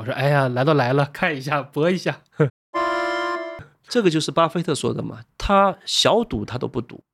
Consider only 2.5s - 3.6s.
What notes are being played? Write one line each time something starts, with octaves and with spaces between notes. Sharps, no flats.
E4 F4 D5 C6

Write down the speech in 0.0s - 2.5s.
我说，哎呀，来都来了，看一下，搏一下。